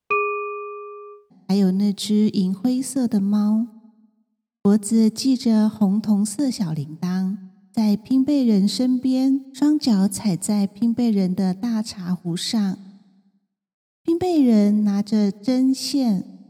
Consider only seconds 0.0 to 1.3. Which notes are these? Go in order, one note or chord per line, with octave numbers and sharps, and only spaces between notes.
G#4 D6 D#7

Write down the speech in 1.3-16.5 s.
还有那只银灰色的猫，脖子系着红铜色小铃铛，在拼贝人身边，双脚踩在拼贝人的大茶壶上。拼贝人拿着针线